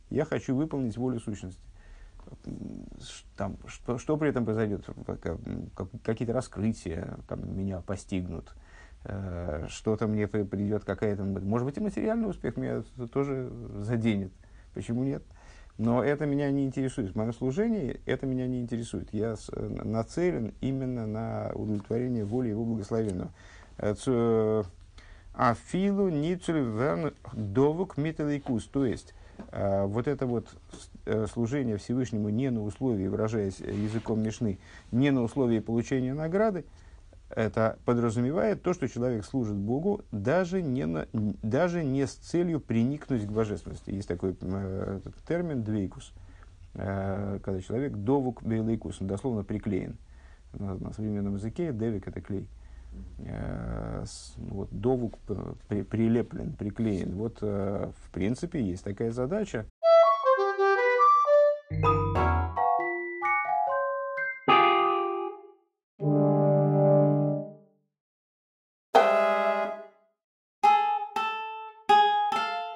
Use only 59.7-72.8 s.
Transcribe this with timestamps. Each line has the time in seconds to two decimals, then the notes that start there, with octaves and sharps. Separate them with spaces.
59.83 E5
60.04 C#6
60.25 C5
60.37 G4
60.57 G4
60.77 B4
60.98 D6
61.26 D5
61.70 G1 G2 D#3 C7
61.83 D3 E3 A#4 B5 D#6
62.15 E2 F#3 C#4 E4 G#4 D5 F6
62.56 B4 F5 F#5 G#5 A#5 C#6
62.79 F4 B6
63.22 G#5 D6 F#6 A#6 C#7
63.45 F5 F#5 G#5
63.67 C#5 C6 G6
64.17 G6 C7
64.48 F4 G4 G#4
66.01 D3 G3 G#3
68.95 G3 G#3 G#4 B4 C5 E5 G5
70.63 G#4 A4
71.16 A4
71.89 G#4
72.32 A4 F5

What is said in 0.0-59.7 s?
Я хочу выполнить волю сущности там, что, что при этом произойдет, какие-то раскрытия там, меня постигнут, э, что-то мне придет какая-то, может быть, и материальный успех меня тоже заденет, почему нет? Но это меня не интересует. Мое служение, это меня не интересует. Я с, нацелен именно на удовлетворение воли его благословенного. Э, Афилу ницель верн довук миталейкус. То есть, э, вот это вот Э, служение Всевышнему не на условии, выражаясь языком Мишны, не на условии получения награды, это подразумевает то, что человек служит Богу даже не, на, даже не с целью приникнуть к божественности. Есть такой э, термин «двейкус», э, когда человек «довук бейлейкус», дословно приклеен. На, на современном языке «девик»– это клей. Э, с, вот, «довук» при, прилеплен, приклеен. Вот, э, в принципе, есть такая задача–